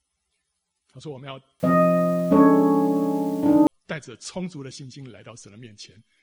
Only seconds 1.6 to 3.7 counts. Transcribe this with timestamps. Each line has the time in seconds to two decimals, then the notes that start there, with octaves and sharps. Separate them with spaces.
1.63 F3 C4 D#5
2.31 G#3 C#4 D4 A4 C#5
3.43 D4 D#4